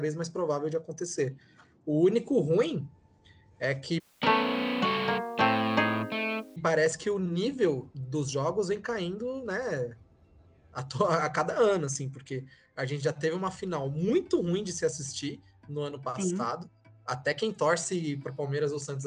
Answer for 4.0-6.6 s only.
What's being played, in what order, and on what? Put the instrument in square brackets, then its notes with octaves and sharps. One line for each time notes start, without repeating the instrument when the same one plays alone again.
[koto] A3 A#4 [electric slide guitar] B3 C#4
[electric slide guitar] G3 A4 F#5 [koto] F#4
[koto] A#3
[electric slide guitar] A2 [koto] A3 C4
[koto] D#4 G#4
[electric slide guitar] A3